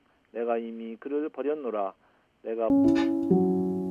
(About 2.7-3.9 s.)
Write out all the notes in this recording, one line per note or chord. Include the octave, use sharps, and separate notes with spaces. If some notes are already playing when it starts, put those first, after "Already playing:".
Already playing: C#4
E4
F#3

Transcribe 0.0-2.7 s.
내가 이미 그를 버렸노라. 내가